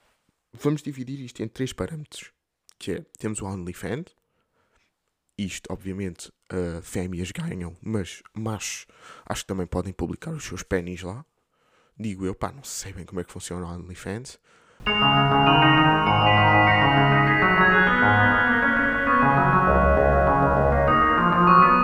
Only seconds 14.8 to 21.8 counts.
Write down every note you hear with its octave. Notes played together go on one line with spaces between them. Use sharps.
G#3 C#7 F7
C#3
G#3
C#3
D#3 D#7 F#7
D#4
D#3
G#3
G#2 C#7 F7
G#2 B6 D#7
D#3
G#2 B6 D#7
D#4 A#6 C#7
C#3
G#3
D#4
G#4 B6
F#3
F#3 G#6
G#4 F#6
B3 F6
G#2
B3
B3
A#3
C#4
C#4
C#4
B3 C#6
C#3
F#3
F#3
C#2
C#2
C#2
F#3
C#3
C#2
C#2
A#3
D#4 D#6
A#3
F3
F3
F#3 C#6
B3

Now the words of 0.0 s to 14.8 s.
Vamos dividir isto em três parâmetros. Que é, temos o OnlyFans. Isto, obviamente, uh, fêmeas ganham, mas machos acho que também podem publicar os seus pênis lá. Digo eu, pá, não sei bem como é que funciona o OnlyFans.